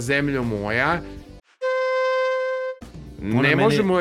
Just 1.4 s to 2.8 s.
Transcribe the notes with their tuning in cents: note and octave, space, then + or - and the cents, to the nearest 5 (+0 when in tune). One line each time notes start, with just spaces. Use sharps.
C5 -20